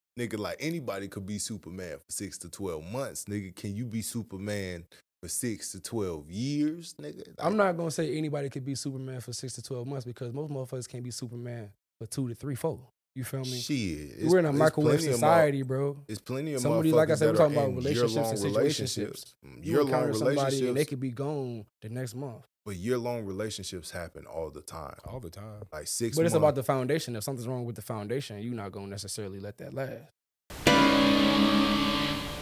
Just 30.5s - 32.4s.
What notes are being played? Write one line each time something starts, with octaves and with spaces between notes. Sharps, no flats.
D3 G3 G#3 C#4 D#4 B4 D5 F5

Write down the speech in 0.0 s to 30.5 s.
nigga like anybody could be superman for six to 12 months nigga can you be superman for six to 12 years nigga I'm not gonna say anybody could be Superman for six to twelve months because most motherfuckers can't be Superman for two to three, four. You feel me? Shit, We're in a microwave plenty of society, bro. It's plenty of Somebody, like I said, we're talking about relationships and situationships. Mm, you Year long somebody and they relationships, could be gone the next month. But year long relationships happen all the time. All the time. Like six. But it's months. about the foundation. If something's wrong with the foundation, you're not gonna necessarily let that last.